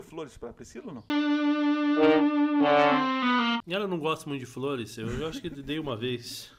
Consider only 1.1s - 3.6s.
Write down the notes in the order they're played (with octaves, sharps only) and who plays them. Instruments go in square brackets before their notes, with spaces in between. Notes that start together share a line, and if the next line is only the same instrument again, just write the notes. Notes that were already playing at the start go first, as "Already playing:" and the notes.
Already playing: [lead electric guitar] D4
[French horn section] D#3
[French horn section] D3 [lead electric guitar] C#4
[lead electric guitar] C4
B3
A#3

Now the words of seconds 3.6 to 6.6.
Ela não gosta muito de flores, eu acho que dei uma vez.